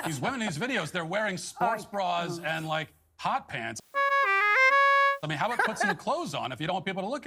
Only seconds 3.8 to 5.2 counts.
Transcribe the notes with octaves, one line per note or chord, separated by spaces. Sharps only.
C#5
C#5
G4
G#4
C5
C#5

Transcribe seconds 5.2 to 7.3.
I mean, how about put some clothes on if you don't want people to look